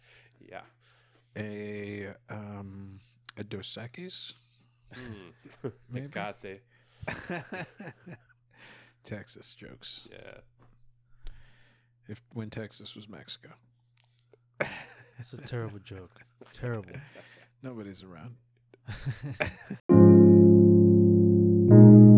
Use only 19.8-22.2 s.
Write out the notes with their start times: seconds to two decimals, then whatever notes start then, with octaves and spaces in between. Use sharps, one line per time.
19.89 G#2 F3 G#3 C#4 F4
21.68 A#2 G#3 D#4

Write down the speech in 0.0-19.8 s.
yeah. A um a Dos Equis? Hmm. Maybe. Tecate. Texas jokes. Yeah. If when Texas was Mexico, That's a terrible joke. Terrible. nobody's around.